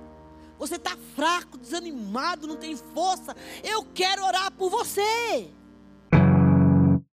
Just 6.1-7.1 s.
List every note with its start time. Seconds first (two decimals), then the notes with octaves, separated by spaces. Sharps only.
6.13 F#2 C#3 E3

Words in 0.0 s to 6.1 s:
você está fraco, desanimado, não tem força, eu quero orar por você.